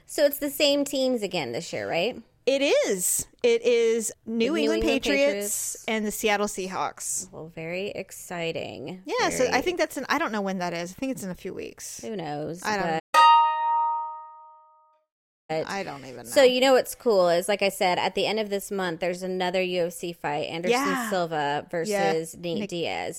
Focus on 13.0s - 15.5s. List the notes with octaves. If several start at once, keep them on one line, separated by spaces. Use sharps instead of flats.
D#5 A#5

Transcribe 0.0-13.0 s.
So it's the same teams again this year, right? It is. It is New, New England, England Patriots, Patriots. and the Seattle Seahawks. Well, very exciting. Yeah, so I think that's an. I don't know when that is. I think it's in a few weeks. who knows. I don't.